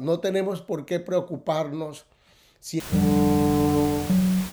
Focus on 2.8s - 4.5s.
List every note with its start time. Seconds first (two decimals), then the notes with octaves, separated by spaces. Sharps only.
2.92 F1 D3 F3 G3
4.09 F#3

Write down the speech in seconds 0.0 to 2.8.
no tenemos por qué preocuparnos si